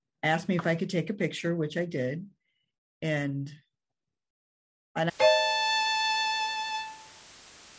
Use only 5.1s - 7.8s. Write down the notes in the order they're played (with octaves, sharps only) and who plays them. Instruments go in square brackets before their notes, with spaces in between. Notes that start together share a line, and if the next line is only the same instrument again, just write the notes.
[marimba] C5 D#5 [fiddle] A5